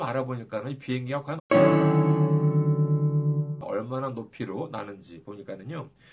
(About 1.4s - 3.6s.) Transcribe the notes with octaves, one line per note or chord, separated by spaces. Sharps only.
D3 D#3 F#3 C#4 E4 C#5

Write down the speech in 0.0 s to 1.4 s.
알아보니까는 비행기가 과연